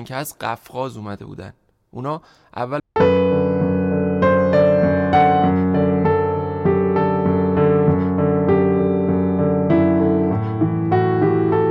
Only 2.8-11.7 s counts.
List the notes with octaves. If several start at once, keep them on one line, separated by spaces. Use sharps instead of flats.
A4
F#2 B4
D3
F#2
D3
F#2 C5
D3 D5
F#2
D3 F#5
F#2
D3 D5
F#2 A4
D3
F#2 G4
D3 A4
F#2
D3
F#2
D3
F#2 G4
D3
F#2
D3
F#2 E4
D3
A2
E3
A2 F#4
E3 G4
A2 A4